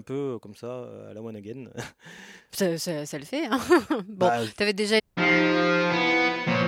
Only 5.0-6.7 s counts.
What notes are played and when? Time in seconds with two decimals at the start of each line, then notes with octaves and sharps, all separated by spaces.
5.18 F3 D#4 G4 F5
5.92 B3 E4
6.47 A#2 F3 C5 C#5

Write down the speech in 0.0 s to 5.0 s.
peu euh, comme ça euh, à la one again. ça, ça, le fait. Hein bon, bah, tu avais déjà